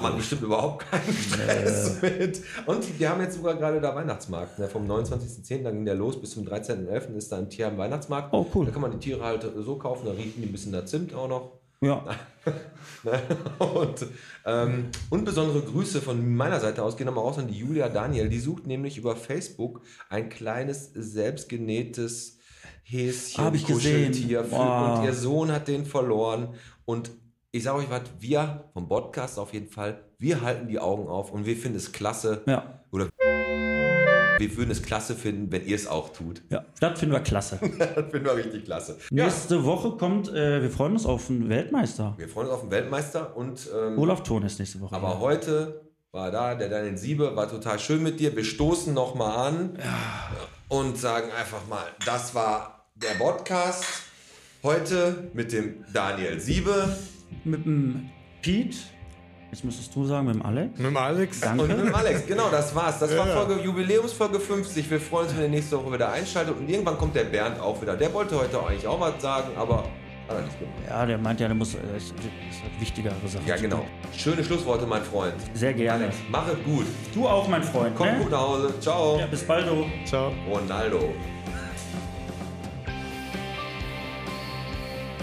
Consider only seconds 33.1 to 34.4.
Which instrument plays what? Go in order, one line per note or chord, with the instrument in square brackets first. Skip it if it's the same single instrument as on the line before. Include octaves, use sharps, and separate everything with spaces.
[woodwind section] D2 C5
D2
D3
F3
D2 D5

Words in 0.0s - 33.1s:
man bestimmt überhaupt keinen Stress mit. Und wir haben jetzt sogar gerade da Weihnachtsmarkt. Ne? Vom 29.10. dann ging der los bis zum 13.11. ist da ein Tier am Weihnachtsmarkt. Oh, cool. Da kann man die Tiere halt so kaufen. Da riechen die ein bisschen nach Zimt auch noch. Ja. Ne? Und, ähm, und besondere Grüße von meiner Seite aus gehen nochmal raus an die Julia Daniel. Die sucht nämlich über Facebook ein kleines, selbstgenähtes Häschen, Hab ich gesehen. Kuscheltier. Für, Wow. Und ihr Sohn hat den verloren. Und ich sage euch was, wir vom Podcast auf jeden Fall, wir halten die Augen auf und wir finden es klasse. Ja. Oder